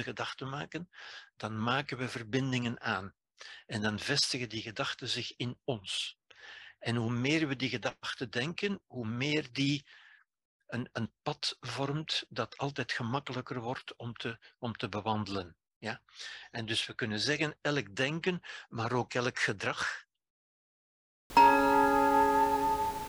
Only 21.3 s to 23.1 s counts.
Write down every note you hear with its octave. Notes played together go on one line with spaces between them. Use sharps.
C#4 G#4 A5 A#5